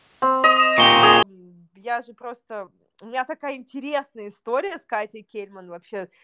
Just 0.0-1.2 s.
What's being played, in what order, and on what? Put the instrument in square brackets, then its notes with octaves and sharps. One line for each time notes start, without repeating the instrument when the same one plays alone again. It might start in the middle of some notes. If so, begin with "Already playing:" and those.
[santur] C4
[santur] D#5 [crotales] D#6
[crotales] D#6 E7
[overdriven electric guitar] A#2 G4 [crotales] C#6 G7
[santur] G#4 [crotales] D#6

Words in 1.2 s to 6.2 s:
Я же просто у меня такая интересная история с Катей Кельман вообще.